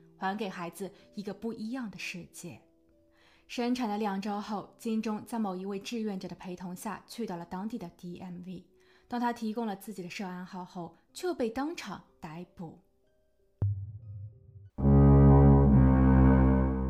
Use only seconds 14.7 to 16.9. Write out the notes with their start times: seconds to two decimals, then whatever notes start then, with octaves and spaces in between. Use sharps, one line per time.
14.81 C#2
15.70 C2